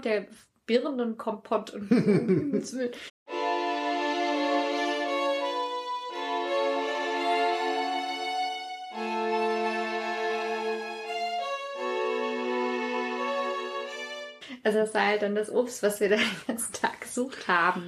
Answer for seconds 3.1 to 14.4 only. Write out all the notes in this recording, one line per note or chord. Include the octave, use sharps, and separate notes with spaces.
D4 F4 A4 B4
D5
C#5
D5
C#5
B4
C#4 F4 A4 B4
C#5
D5
F5
F#5
A3 F4 A4 G#5
A5
A5
G#5
F5
C#5
B3 F#4 A4 C#5
B4
C#5
D5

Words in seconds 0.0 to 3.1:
der Birnenkompott und also